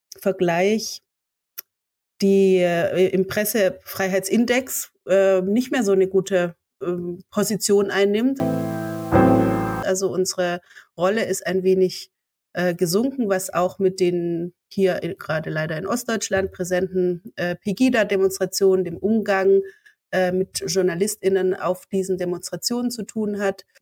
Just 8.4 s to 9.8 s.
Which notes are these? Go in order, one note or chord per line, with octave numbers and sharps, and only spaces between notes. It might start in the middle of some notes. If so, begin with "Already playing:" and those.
Already playing: A2 E3 C4 E4
A1 A2 F#3 C4